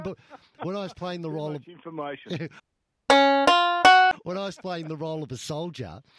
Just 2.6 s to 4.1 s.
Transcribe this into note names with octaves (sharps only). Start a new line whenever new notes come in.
C#4
F4
F#4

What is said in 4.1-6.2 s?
when I was playing the role of a soldier,